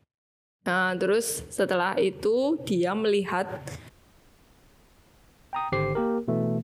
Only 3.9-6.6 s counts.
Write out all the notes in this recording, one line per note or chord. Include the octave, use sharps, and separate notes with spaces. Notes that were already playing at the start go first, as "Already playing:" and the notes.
G5 A#5 D#6
G#1 D3 G4 C5 D6 C7
A#3 G4 A#4
B2 E3 A3